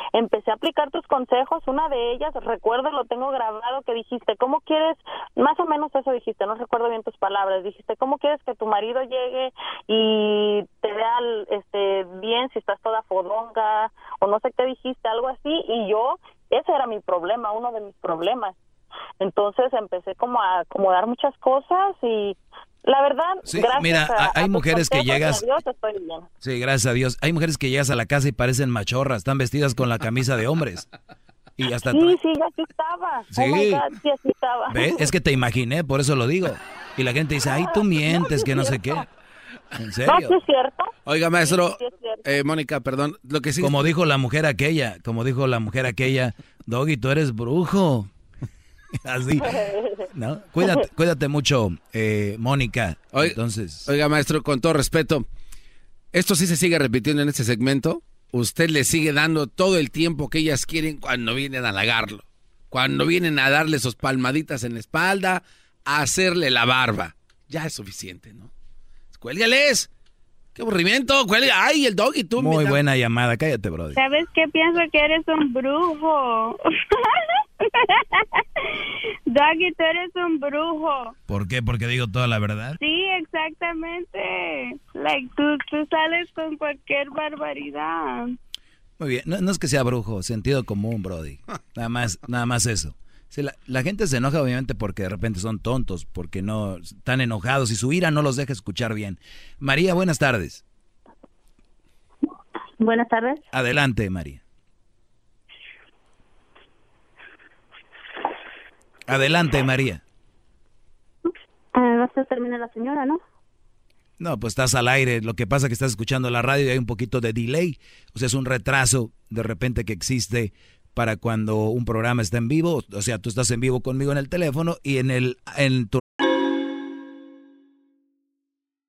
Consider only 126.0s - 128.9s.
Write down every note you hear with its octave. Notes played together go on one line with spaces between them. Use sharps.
C#4 E4 F#4 C5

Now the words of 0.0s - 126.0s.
Empecé a aplicar tus consejos, una de ellas, recuerdo, lo tengo grabado, que dijiste, ¿cómo quieres? Más o menos eso dijiste, no recuerdo bien tus palabras, dijiste, ¿cómo quieres que tu marido llegue y te vea este bien si estás toda fodonga o no sé qué dijiste algo así y yo ese era mi problema uno de mis problemas entonces empecé como a acomodar muchas cosas y la verdad Sí, gracias mira, a- hay a mujeres que consejos llegas- Dios estoy bien Sí, gracias a Dios. Hay mujeres que llegas a la casa y parecen machorras, están vestidas con la camisa de hombres. Y hasta... sí sí así estaba Sí. oh my God, sí así estaba ¿Ve? Es que te imaginé, por eso lo digo. Y la gente dice, ay, tú mientes, que no sé qué. ¿En no serio? sí es cierto Oiga, maestro, Sí, sí es cierto. eh, Mónica, perdón, lo que sí... Como dijo la mujer aquella, como dijo la mujer aquella, Doggy, tú eres brujo. Así, ¿no? Cuídate, cuídate mucho, eh, Mónica. Oiga, Entonces, Oiga, maestro, con todo respeto, esto sí se sigue repitiendo en este segmento. Usted le sigue dando todo el tiempo que ellas quieren cuando vienen a halagarlo. Cuando vienen a darle sus palmaditas en la espalda, a hacerle la barba. Ya es suficiente, ¿no? Cuélgales. ¡Qué aburrimiento! Cuelga. ¡Ay, el dog y tú! Muy mira. buena llamada, cállate, brody. ¿Sabes qué? Pienso que eres un brujo. Doggy, tú eres un brujo. ¿Por qué? Porque digo toda la verdad. Sí, exactamente. Like, tú, tú sales con cualquier barbaridad. Muy bien, no, no es que sea brujo, sentido común, Brody. Nada más, nada más eso. Sí, la, la gente se enoja obviamente porque de repente son tontos, porque no están enojados y su ira no los deja escuchar bien. María, buenas tardes. Buenas tardes. Adelante, María. Adelante, María. Ah, vas a terminar la señora, ¿no? No, pues estás al aire. Lo que pasa es que estás escuchando la radio y hay un poquito de delay. O sea, es un retraso de repente que existe para cuando un programa está en vivo. O sea, tú estás en vivo conmigo en el teléfono y en, el, en tu